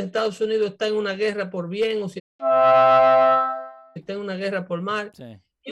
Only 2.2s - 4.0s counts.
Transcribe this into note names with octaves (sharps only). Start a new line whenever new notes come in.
C4 E5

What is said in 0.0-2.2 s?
Estados Unidos está en una guerra por bien o si